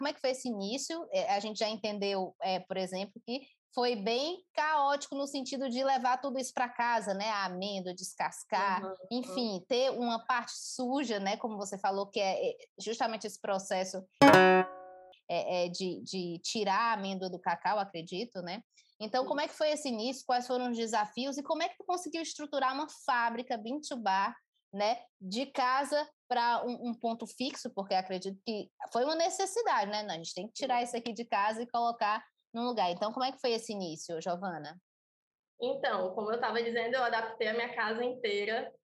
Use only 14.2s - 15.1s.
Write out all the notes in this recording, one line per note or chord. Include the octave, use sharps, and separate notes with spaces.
C#4
G#2
F#3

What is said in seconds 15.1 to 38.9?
é, é de, de tirar a amêndoa do cacau, acredito, né? Então, como é que foi esse início? Quais foram os desafios? E como é que tu conseguiu estruturar uma fábrica, Bintubar, né? De casa para um, um, ponto fixo, porque acredito que foi uma necessidade, né? Não, a gente tem que tirar isso aqui de casa e colocar num lugar. Então, como é que foi esse início, Giovana? Então, como eu estava dizendo, eu adaptei a minha casa inteira.